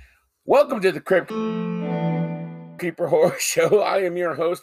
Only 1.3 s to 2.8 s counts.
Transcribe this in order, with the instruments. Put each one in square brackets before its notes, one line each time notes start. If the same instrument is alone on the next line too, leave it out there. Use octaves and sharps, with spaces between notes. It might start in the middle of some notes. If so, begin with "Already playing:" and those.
Already playing: [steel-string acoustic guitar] F3 A3
[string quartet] E3 B3 D4